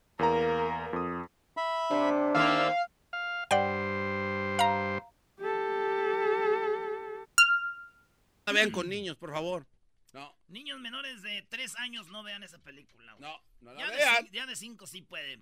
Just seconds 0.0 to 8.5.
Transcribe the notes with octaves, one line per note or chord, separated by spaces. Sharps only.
E2 A#3 A#4 A#5
F2 D#6
E5 B5
C3 D4
D#2 A#3 C4 D5 E5 F5 E6
F5
G2 C5 D5 F#5 G5
F5 A#5
G4 A4
F6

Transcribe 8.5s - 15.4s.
la vean con niños, por favor. No, Niños menores de 3 años no vean esa película, güey. no, no la Ya de, vean. cin- ya de cinco sí pueden,